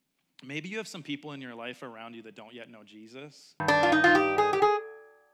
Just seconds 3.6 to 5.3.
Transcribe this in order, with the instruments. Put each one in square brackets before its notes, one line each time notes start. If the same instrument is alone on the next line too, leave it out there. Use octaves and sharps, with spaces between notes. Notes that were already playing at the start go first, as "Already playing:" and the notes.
Already playing: [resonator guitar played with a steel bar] G2 D#3
D4
F4
D#4
F4
G4
G#4
G4
G#4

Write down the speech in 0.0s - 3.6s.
Maybe you have some people in your life around you that don't yet know Jesus,